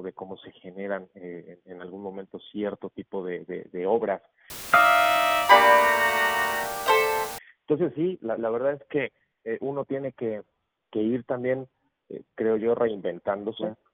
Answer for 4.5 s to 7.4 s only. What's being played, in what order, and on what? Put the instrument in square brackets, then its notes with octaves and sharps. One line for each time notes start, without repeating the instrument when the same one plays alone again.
[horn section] D#4 D5 E5 [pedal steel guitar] F5 D#6 F6
[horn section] A3 F#4 A#5 [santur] A#3 D4 G4 [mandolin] D5 B5
[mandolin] A4 C5 E5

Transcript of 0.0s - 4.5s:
De cómo se generan eh, en, algún momento cierto tipo de, de, obras.